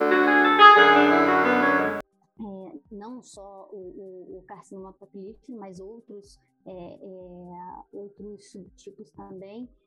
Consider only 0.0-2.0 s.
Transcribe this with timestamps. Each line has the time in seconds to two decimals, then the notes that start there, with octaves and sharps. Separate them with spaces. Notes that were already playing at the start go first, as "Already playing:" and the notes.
Already playing: D2 D3
0.09 F#4
0.26 G#4
0.43 A4
0.59 G#4
0.76 F#2 D3 G#4
0.93 D4
1.10 E4
1.27 F#4
1.43 B3
1.59 C#4
1.77 G#3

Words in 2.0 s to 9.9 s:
é, não só o, o, o carcinoma papilífero, mas outros, é, é, outros subtipos também,